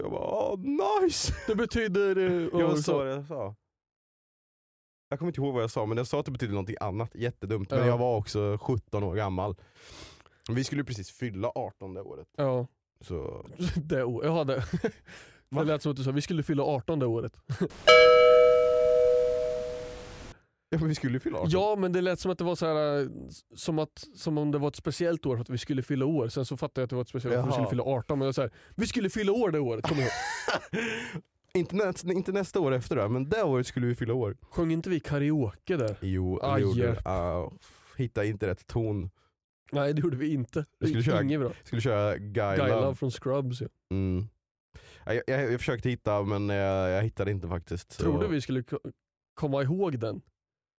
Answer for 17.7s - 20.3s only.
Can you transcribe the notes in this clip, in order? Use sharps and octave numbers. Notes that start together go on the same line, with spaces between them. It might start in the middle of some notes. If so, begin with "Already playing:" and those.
B4 D#5